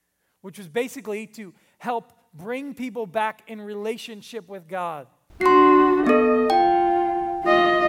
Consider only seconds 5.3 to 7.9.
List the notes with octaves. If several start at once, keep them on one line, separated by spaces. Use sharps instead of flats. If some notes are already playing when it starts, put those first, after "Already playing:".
D4 F#4 C6 C7
B3 A4 D#5
F4 G5
F4 D#5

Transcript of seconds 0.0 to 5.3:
which was basically to help bring people back in relationship with God.